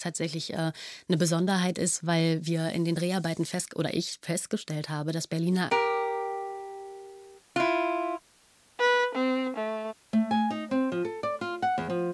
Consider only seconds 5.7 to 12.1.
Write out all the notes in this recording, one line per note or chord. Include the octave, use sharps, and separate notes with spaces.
G4 A#4
E4 F4
B4
C4
A3
A3
G#5
D#4
C4
F3
A4
D5
F4
F#5
E2
F3